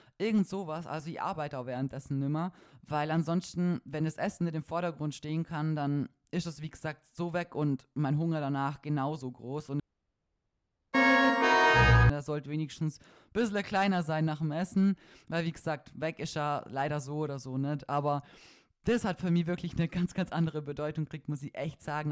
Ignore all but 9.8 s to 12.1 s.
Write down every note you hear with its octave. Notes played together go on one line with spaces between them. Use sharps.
A#3 C4 C#5 A#5
D#4 E4 F#4 A#4
B1 A#2 B3 G#5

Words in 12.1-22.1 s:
er sollte wenigstens ein bisschen kleiner sein nach dem Essen, weil, wie gesagt, weg ist er leider so oder so nicht, aber das hat für mich wirklich eine ganz, ganz andere Bedeutung kriegt, muss ich echt sagen.